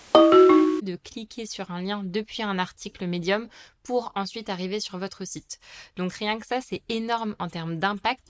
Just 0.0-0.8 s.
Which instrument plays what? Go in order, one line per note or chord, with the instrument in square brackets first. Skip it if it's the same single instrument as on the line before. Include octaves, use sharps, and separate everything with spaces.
[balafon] E4 [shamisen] D#5
[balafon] F#4
D#4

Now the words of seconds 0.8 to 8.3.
de cliquer sur un lien depuis un article Medium pour ensuite arriver sur votre site. Donc rien que ça, c'est énorme en termes d'impact